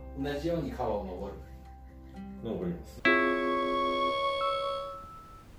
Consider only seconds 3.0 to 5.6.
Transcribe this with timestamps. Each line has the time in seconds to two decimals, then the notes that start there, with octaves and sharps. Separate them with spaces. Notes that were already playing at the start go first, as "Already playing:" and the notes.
3.05 C4 E4 F4 G#4 C#5 C#6
4.41 E6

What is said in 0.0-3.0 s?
同じように川を登る登ります。